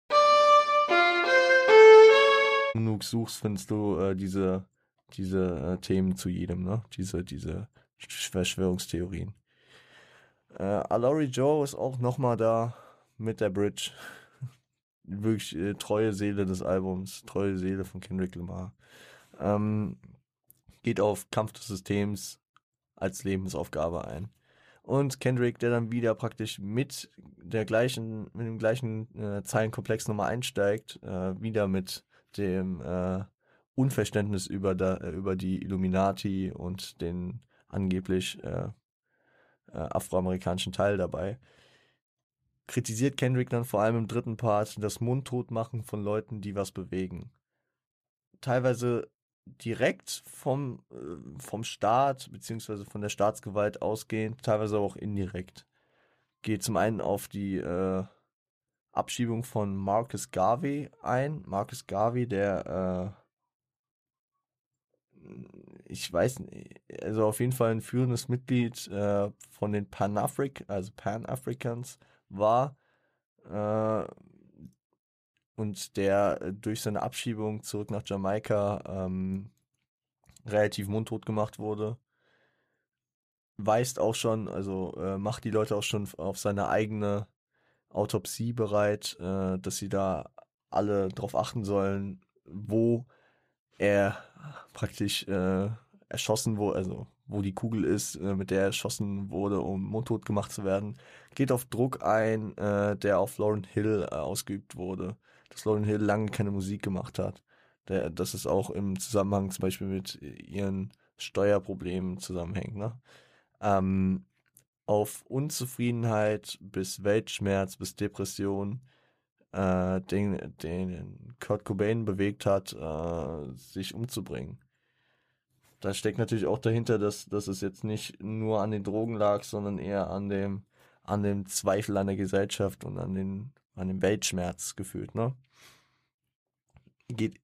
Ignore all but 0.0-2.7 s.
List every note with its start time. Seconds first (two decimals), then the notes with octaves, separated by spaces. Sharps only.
0.12 D5
0.89 F4
1.27 C5
1.68 A4
2.12 C#5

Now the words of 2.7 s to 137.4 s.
genug suchst, findest du äh, diese diese äh, Themen zu jedem, ne? Diese diese Verschwörungstheorien. Äh, Alori Joe ist auch nochmal da mit der Bridge. Wirklich äh, treue Seele des Albums, treue Seele von Kendrick Lamar. Ähm, geht auf Kampf des Systems als Lebensaufgabe ein. Und Kendrick, der dann wieder praktisch mit der gleichen, mit dem gleichen äh, Zeilenkomplex nochmal einsteigt, äh, wieder mit dem äh, Unverständnis über, da, äh, über die Illuminati und den angeblich äh, äh, afroamerikanischen Teil dabei. Kritisiert Kendrick dann vor allem im dritten Part das Mundtotmachen von Leuten, die was bewegen. Teilweise direkt vom, äh, vom Staat beziehungsweise von der Staatsgewalt ausgehend, teilweise auch indirekt. Geht zum einen auf die äh, Abschiebung von Marcus Garvey ein. Marcus Garvey, der äh, ich weiß nicht, also auf jeden Fall ein führendes Mitglied äh, von den Pan-Afrik, also Pan-Africans war äh, und der durch seine Abschiebung zurück nach Jamaika ähm, relativ mundtot gemacht wurde. Weist auch schon, also äh, macht die Leute auch schon auf seine eigene Autopsie bereit, äh, dass sie da alle drauf achten sollen, wo er praktisch äh, erschossen wurde, also wo die Kugel ist, äh, mit der er erschossen wurde, um mundtot gemacht zu werden, geht auf Druck ein, äh, der auf Lauren Hill äh, ausgeübt wurde, dass Lauren Hill lange keine Musik gemacht hat. Der, das ist auch im Zusammenhang zum Beispiel mit ihren Steuerproblemen zusammenhängt. Ne? Ähm, auf Unzufriedenheit bis Weltschmerz bis Depression äh, den, den Kurt Cobain bewegt hat, äh, sich umzubringen. Da steckt natürlich auch dahinter, dass, dass es jetzt nicht nur an den Drogen lag, sondern eher an dem, an dem Zweifel an der Gesellschaft und an den, an dem Weltschmerz gefühlt, ne? Geht